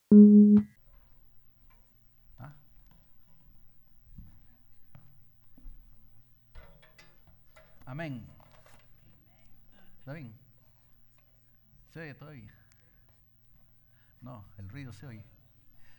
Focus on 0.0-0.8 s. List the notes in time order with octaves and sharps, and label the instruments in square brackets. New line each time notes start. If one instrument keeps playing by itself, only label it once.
[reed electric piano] G#3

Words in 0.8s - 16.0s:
¿Ah? Amén. ¿Está bien? ¿Se oye todavía? No, el ruido se oye.